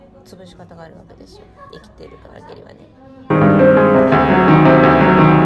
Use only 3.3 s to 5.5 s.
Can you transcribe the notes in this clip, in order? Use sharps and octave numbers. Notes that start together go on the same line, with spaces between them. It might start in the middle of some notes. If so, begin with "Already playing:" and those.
Already playing: G2 D#3 G#3 C4
G2
C4
G#3
C3
D2
F#3
D#3
C3
D2
F#3
D#3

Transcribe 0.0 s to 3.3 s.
潰し方があるわけですよ。生きている限りはね。